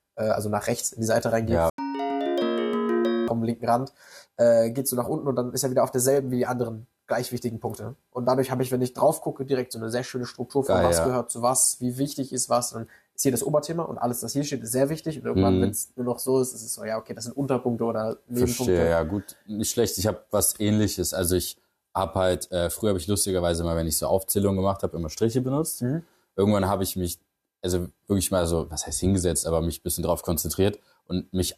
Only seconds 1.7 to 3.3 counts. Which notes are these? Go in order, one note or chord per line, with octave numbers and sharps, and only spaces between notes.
C#4 A#5
G#4 F5
C#4
F4 D#5
C#5
A#3 A#4
G#4
A#3
F4
A#3 C#5